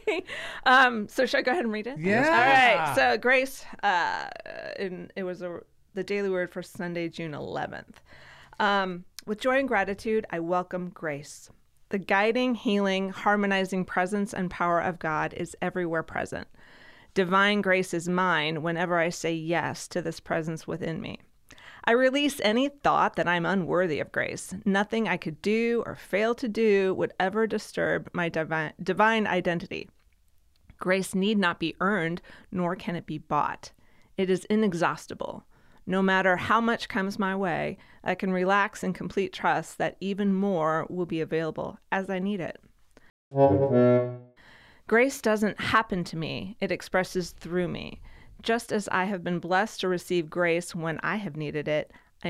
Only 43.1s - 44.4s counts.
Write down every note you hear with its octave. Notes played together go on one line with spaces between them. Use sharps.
C#3
G2
C#3
B2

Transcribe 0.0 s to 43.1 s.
um, so should I go ahead and read it? Yeah. All right. So grace, uh, and it was a, the daily word for Sunday, June 11th. Um, with joy and gratitude, I welcome grace. The guiding, healing, harmonizing presence and power of God is everywhere present. Divine grace is mine whenever I say yes to this presence within me. I release any thought that I'm unworthy of grace. Nothing I could do or fail to do would ever disturb my divine, divine identity. Grace need not be earned, nor can it be bought. It is inexhaustible. No matter how much comes my way, I can relax in complete trust that even more will be available as I need it.